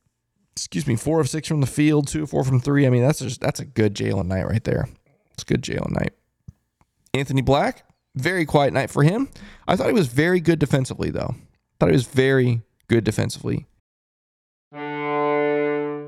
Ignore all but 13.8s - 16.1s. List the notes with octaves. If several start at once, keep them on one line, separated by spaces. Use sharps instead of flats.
D3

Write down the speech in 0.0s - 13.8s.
Excuse me, four of six from the field, two of four from three. I mean, that's just that's a good Jalen night right there. It's a good Jalen night. Anthony Black, very quiet night for him. I thought he was very good defensively, though. Thought he was very good defensively.